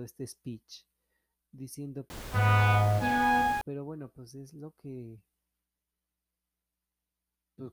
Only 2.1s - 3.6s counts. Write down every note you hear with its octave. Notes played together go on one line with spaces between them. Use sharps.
G#2 B3
B3 G#5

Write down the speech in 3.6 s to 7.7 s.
pero bueno, pues es lo que, pues